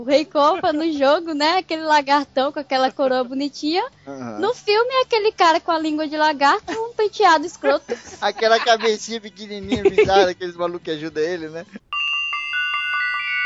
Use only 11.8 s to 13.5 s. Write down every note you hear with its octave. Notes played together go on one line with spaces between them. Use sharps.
D6 F7
E7
F7
D6
D6 C7
F#6
D6 C7
D6 C7
B6
D6
D7
C#7